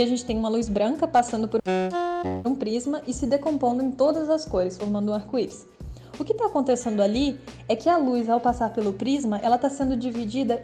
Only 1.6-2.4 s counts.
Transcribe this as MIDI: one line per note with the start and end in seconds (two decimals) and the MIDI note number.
1.67 1.87 54
1.92 2.21 65
2.23 2.40 42